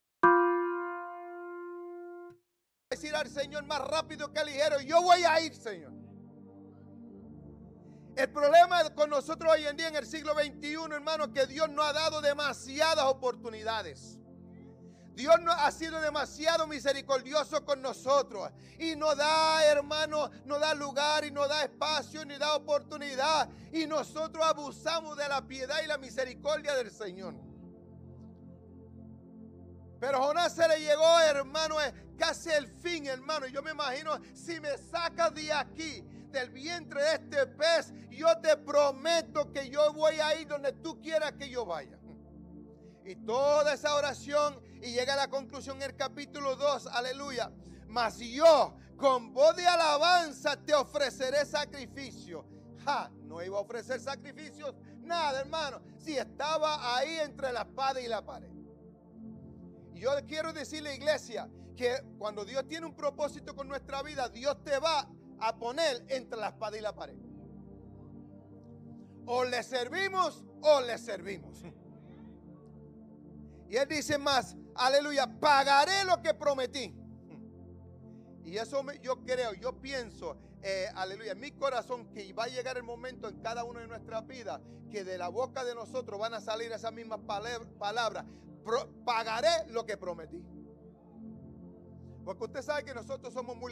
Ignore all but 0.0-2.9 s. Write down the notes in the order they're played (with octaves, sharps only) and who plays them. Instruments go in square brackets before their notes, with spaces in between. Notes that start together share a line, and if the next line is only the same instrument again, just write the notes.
[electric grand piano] F4 [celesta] B5 D6 G6